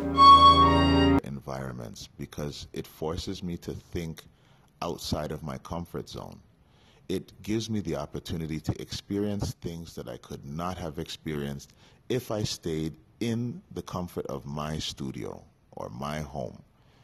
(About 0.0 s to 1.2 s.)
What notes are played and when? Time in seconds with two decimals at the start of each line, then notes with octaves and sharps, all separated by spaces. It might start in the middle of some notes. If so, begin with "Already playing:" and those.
Already playing: E2 C#3 G3
0.17 C#6
0.64 A#5